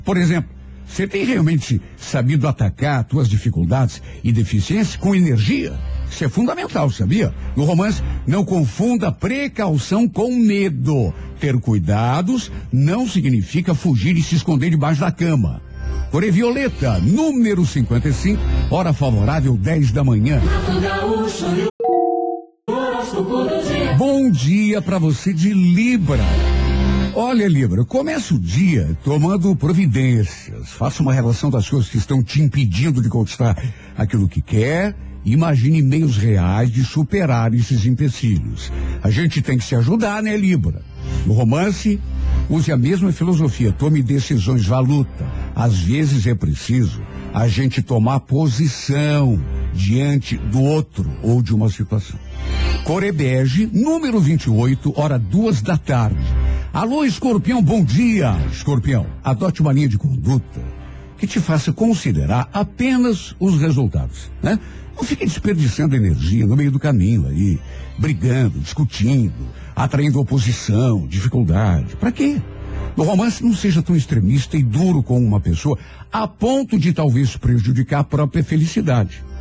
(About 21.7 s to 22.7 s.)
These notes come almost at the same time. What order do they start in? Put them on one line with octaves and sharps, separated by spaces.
A#4 F#5 F4 F5 E4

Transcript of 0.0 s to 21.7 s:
Por exemplo, você tem realmente sabido atacar tuas dificuldades e deficiências com energia? Isso é fundamental, sabia? No romance, não confunda precaução com medo. Ter cuidados não significa fugir e se esconder debaixo da cama. Core Violeta, número 55, hora favorável 10 da manhã.